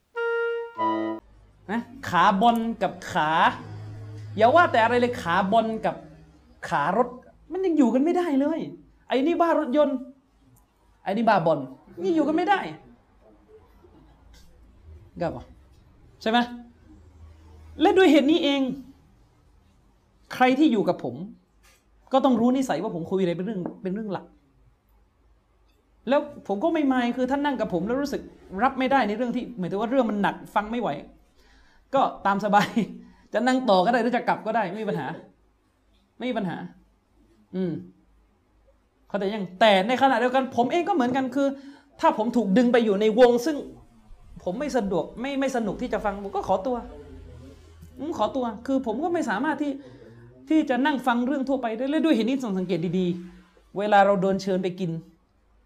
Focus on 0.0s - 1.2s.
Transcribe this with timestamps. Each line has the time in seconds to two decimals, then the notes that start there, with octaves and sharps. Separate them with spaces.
0.16 A#4
0.78 A2 E4 D#5 B5